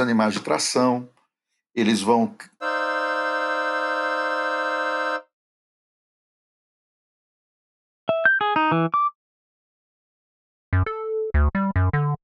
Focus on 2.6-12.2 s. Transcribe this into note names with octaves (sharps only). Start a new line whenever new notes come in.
D#4 C5 D5 F5 E6
E5
G6
G#4
D#4
E3
D6
F#2
A4
D2
G3
F#2
D3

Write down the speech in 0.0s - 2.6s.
animais de tração, eles vão